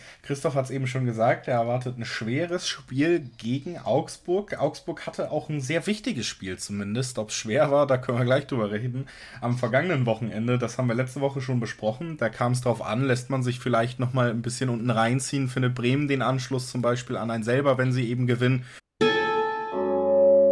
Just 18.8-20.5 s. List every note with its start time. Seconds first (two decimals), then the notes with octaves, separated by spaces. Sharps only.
19.01 A4 G#5
19.72 F#2 G#3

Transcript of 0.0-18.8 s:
Christoph hat es eben schon gesagt, er erwartet ein schweres Spiel gegen Augsburg. Augsburg hatte auch ein sehr wichtiges Spiel zumindest. Ob es schwer war, da können wir gleich drüber reden. Am vergangenen Wochenende, das haben wir letzte Woche schon besprochen, da kam es darauf an, lässt man sich vielleicht nochmal ein bisschen unten reinziehen, findet Bremen den Anschluss zum Beispiel an einen selber, wenn sie eben gewinnen,